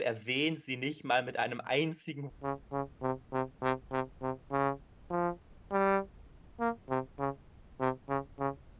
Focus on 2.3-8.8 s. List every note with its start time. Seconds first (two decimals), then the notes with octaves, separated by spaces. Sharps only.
2.43 C#3
2.72 C#3
3.02 C3
3.32 C3
3.62 C3
3.91 C3
4.22 C3
4.51 C#3
5.10 F3
5.71 G3
6.60 A#3
6.89 C3
7.19 C#3
7.80 C3
8.09 C#3
8.39 C#3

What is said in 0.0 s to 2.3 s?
erwähnt sie nicht mal mit einem einzigen